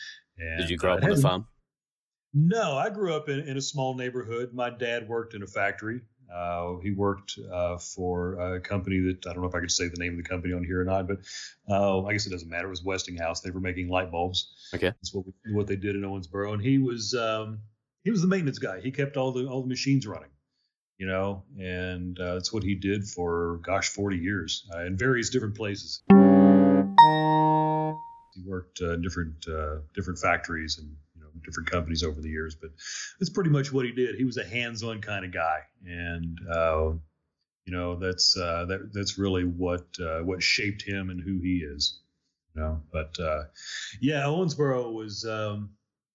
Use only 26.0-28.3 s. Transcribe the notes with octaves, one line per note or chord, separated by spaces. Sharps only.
G2 C#3 G3
D#3 A#5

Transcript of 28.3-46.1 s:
He worked uh, in different different factories and you know different companies over the years, but that's pretty much what he did. He was a hands-on kind of guy, and you know that's uh, that that's really what uh, what shaped him and who he is you know but uh, yeah owensboro was um,